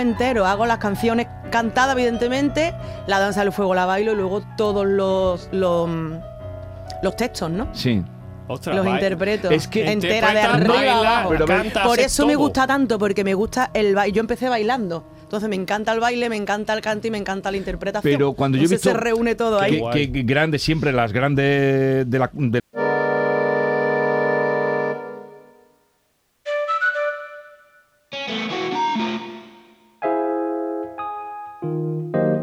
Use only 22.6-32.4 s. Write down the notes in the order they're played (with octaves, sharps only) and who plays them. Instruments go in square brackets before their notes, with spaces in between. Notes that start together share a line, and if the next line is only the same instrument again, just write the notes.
[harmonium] D3 G#3 B3 A#4 D5
[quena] D5
E6
F#6
D5
[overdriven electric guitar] C#4
A3 B3
E3 F#4
D4 A#5
A3 F4
[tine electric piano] E4 G#4 C5 E5 F5 G#5
G#5 D#6
D#3 F4
D#3 F#3 A#3 G4 C5 D#5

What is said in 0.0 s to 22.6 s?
entero. Hago las canciones cantadas, evidentemente. La danza del fuego la bailo y luego todos los, los, los textos, ¿no? Sí. Ostras, los baila. interpreto. Es que entera de arriba a baila, abajo. Pero ve- canta, Por eso me gusta tanto, porque me gusta el baile. Yo empecé bailando. Entonces me encanta el baile, me encanta el canto y me encanta la interpretación. Pero cuando yo he visto se reúne todo Qué ahí. que, que grandes, siempre las grandes de la, de